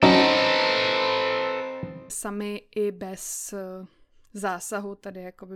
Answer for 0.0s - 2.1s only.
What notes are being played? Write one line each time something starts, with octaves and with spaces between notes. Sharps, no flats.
F#3 C4 C#4 D#4 A4 B4